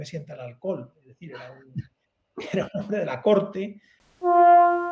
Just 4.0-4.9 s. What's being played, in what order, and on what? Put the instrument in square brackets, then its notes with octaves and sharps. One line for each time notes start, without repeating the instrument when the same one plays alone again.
[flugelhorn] F4